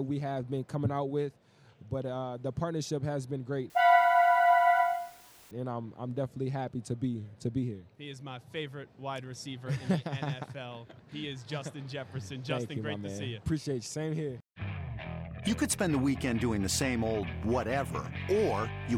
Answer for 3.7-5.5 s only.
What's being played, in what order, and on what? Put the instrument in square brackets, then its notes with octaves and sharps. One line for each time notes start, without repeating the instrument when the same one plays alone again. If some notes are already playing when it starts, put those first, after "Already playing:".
[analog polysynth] F5 F#5 B5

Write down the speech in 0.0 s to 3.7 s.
we have been coming out with. But uh, the partnership has been great,